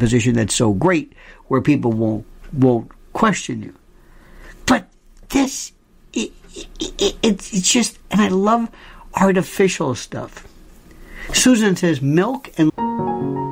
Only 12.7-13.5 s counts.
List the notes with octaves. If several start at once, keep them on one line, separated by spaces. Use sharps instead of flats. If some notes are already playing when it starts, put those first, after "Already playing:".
A#3 A#5
F#3
G#5
C#3
A#5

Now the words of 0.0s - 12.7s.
position that's so great where people won't won't question you. But this, it, it, it, it's just, and I love artificial stuff. Susan says milk and